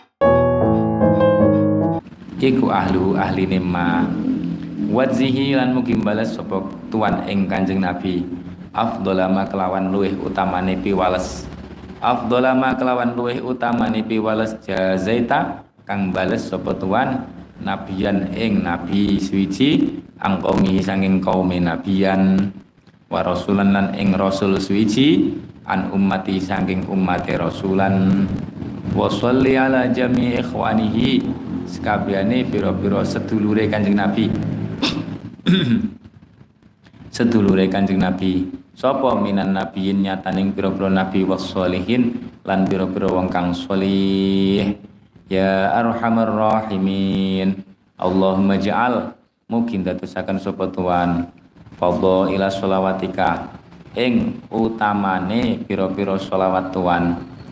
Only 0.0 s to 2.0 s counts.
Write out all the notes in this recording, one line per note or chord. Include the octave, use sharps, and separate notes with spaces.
E2 B2 C#5
A2 E3
G#2 E3 C5
C5
G#2 D#3 C#5
E3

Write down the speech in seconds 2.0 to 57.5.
iku ahlu ahli ma. Wadzihi lan mugi bales sapa tuan ing Kanjeng Nabi. Afdolama kelawan luweh utamane piwales afdhala ma kelawan luweh utamane piwales jazaita kang bales sapa tuan? Nabiyan ing nabi suci angkomi sanging kaum nabiyan. Wa rasulan lan ing rasul suci an ummati sanging ummate rasulan. Wa sholli ala jami ikhwanihi sekabiane pira-pira sedulure Kanjeng Nabi. Sedulure Kanjeng Nabi sapa minan nabiyin nyataning pira-pira nabi was lan pira-pira wong kang ya arhamar rahimin. Allahumma ja'al. Mungkin datusaken sapa tuan fadha ila sholawatika ing utamane pira-pira sholawat tuan